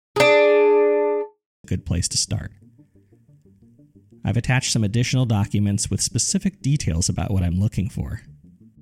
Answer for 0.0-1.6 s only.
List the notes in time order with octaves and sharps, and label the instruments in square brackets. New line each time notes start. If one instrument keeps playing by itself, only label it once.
[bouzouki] D4 G#4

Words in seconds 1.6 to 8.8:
good place to start. I've attached some additional documents with specific details about what I'm looking for.